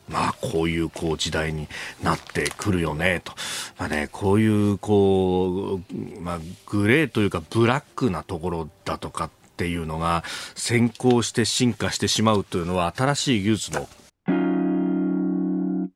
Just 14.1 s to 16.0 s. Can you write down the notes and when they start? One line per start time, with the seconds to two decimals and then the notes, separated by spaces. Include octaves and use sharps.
14.28 F#3 C#4 D#4 F4